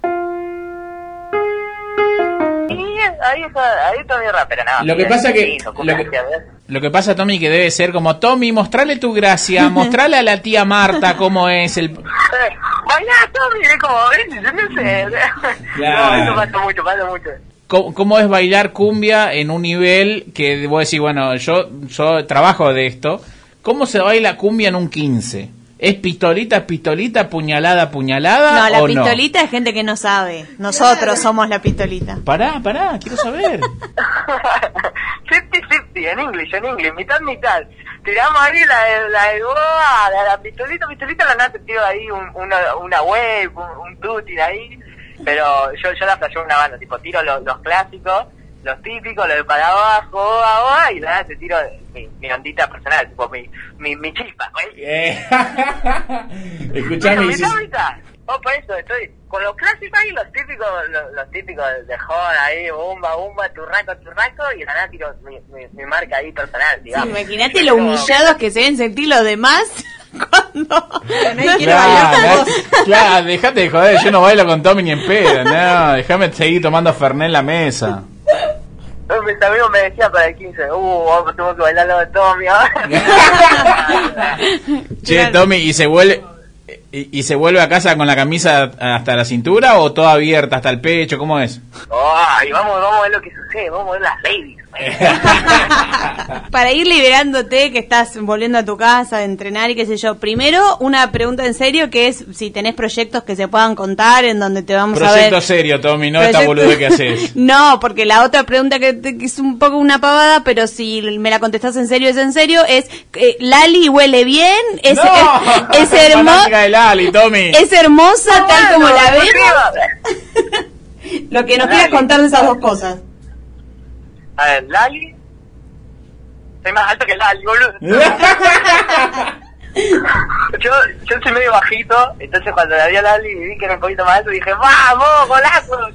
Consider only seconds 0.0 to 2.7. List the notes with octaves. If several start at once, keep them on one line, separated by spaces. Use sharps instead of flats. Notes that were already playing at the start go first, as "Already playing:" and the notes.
F4
G#4
G#4
F4
D#4